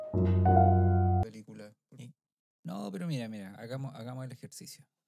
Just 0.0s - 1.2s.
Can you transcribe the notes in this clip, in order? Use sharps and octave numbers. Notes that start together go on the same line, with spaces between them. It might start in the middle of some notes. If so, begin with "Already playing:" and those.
Already playing: D#5
F#2 F3
F#2 F3 F#5
F5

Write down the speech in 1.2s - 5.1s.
película. Y- No, pero mira, mira, hagamos, hagamos el ejercicio.